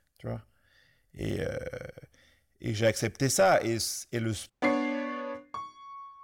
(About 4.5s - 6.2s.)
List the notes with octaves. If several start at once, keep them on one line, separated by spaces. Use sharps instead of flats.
B3 D4 C#5 C#6 C7
C#6